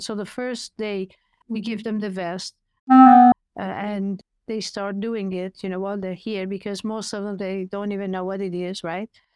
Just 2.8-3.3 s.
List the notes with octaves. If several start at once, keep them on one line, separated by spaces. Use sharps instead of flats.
C4
B3